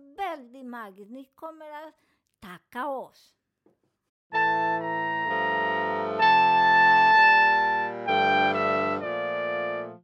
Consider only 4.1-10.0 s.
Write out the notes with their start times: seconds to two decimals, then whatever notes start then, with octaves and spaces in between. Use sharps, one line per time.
4.32 A2 E3 A3 A5
4.80 A#5
5.26 G2 F3 A3
6.20 C3 F3 A3 A5
7.13 A#2 G3
8.06 G2 D3 F3 A3 G5
8.53 E5
8.99 A#2 F3 A3 D5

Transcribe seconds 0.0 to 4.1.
väldigt magiskt. Ni kommer att tacka oss.